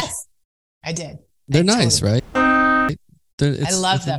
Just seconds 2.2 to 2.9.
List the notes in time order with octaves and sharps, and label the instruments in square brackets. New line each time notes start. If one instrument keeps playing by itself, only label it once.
[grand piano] C4 [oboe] D#4